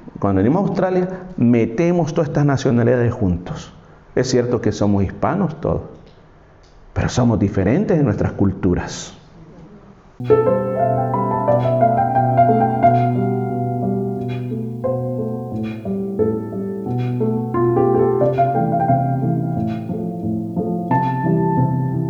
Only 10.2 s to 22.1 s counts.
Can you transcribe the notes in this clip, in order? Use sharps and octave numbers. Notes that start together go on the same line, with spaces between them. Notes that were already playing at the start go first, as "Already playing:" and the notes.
Already playing: B2
A4
G3 C5
E5
B2 F5
G5
G3 B5
A5
B2 D5
E5
A3 F5
G5
B2 G5
F5
A3
G5
B2 F5
G3
B2
G3
B2
A3
B2 C5
A3
A2
G3
A2 A4
G3
B2
A3
B2 F4
G4
A3
G4
A4
C3 D5
F5
E3 A3 G5
F5
G5
C3 F5
E3 A3
A2
F3 A3
A2
F3 A3
C3 A5
E3 G3
C3
E3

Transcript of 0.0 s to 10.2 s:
cuando venimos a Australia, metemos todas estas nacionalidades juntos. Es cierto que somos hispanos todos, pero somos diferentes en nuestras culturas.